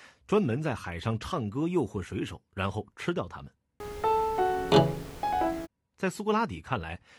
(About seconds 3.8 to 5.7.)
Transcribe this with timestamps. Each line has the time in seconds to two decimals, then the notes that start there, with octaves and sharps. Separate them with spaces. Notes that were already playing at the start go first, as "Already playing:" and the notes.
Already playing: G#4
4.04 A4 A5
4.38 F#4 F#5
4.72 E2 C#3 E3
5.23 G#5
5.32 F#5
5.41 E4 E5